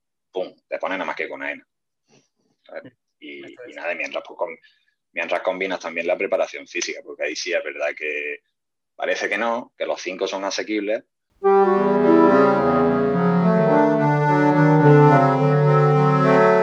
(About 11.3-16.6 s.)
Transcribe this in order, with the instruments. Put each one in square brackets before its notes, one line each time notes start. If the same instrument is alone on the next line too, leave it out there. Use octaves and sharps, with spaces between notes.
[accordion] G3 [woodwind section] G4
[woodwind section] F#4
[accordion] E2
G3
[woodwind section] E4
[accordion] C#3 [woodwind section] C4
[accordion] E2 [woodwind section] C4
[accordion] C#3 [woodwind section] G3
[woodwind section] F3 [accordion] F#3
[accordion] A3
[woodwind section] D#3
[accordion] D4
[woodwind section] D3 [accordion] D4
[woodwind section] D3 [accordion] F#3
[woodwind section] D#3 [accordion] D4
[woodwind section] D3 [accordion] C4
[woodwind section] C#3 [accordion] F#3
[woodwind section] D3 [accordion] F#3
[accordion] C4
F#3
A3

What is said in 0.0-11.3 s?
¡pum!, te pones nada más que con AENA. Y, y, nada, mientras, pues, mientras combinas también la preparación física, porque ahí sí es verdad que parece que no, que los cinco son asequibles,